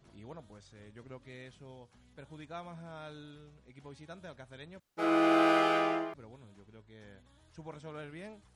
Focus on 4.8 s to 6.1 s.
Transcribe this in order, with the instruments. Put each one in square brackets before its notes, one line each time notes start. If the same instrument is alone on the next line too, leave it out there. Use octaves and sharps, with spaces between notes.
[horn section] E3 G#3 E4 F4 G4